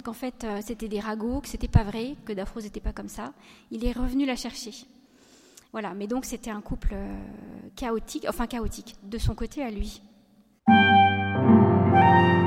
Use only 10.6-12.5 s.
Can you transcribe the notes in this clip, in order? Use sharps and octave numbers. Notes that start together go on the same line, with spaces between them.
G2 G5
C3
A#2
G2
A#2
F2
F2
G5
A#5